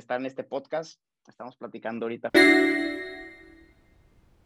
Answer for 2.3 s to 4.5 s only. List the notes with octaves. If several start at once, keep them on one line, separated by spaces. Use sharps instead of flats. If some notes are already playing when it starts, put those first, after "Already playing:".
D4 E4 F#4 A#6 C7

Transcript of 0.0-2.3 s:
estar en este podcast. Estamos platicando ahorita